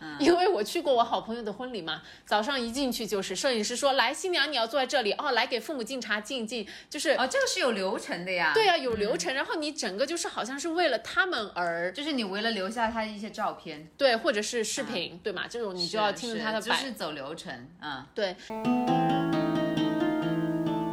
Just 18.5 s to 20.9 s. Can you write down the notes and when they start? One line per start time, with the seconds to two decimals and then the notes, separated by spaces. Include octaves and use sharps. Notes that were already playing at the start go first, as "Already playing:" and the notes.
Already playing: A3
18.65 B3
18.87 E3 C4
19.09 C#4
19.32 A3 D#4
19.55 D#4
19.77 A3 D#4
20.00 F4
20.22 E3 D#4
20.66 A3 D4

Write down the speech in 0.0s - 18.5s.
嗯，因为我去过我好朋友的婚礼嘛，早上一进去就是摄影师说来新娘你要坐在这里哦，来给父母敬茶敬一敬，就是哦，这个是有流程的呀。对呀，有流程，然后你整个就是好像是为了他们而，就是你为了留下他一些照片，对，或者是视频，对嘛？这种你就要听着他的摆，就是走流程，嗯，对。